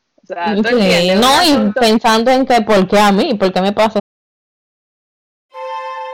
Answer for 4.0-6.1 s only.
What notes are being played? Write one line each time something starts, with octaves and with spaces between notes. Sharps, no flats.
C5 A5